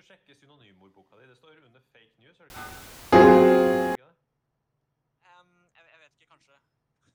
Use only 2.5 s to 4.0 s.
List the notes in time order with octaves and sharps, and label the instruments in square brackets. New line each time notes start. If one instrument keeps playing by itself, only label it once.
[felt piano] F#3 C4 F4 [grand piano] G#4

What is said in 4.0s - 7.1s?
det ikke det? Um, jeg, jeg vet ikke, kanskje.